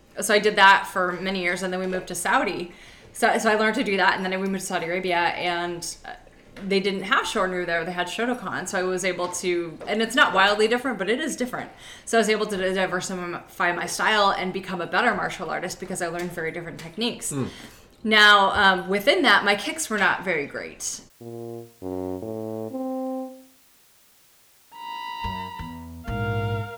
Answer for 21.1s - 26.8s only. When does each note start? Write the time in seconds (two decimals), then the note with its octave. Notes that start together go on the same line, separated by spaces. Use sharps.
21.21 A#2
21.82 F#2
22.22 A2
22.71 C4
24.76 A#5 B5
25.24 F#2
25.59 E2
26.07 A#1 G#2 A#4 F5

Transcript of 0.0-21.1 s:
so I did that for many years, and then we moved to Saudi. So, so I learned to do that, and then we moved to Saudi Arabia, and uh, they didn't have Shorin there; they had Shotokan. So I was able to, and it's not wildly different, but it is different. So I was able to diversify my style and become a better martial artist because I learned very different techniques. Now, um, within that, my kicks were not very great.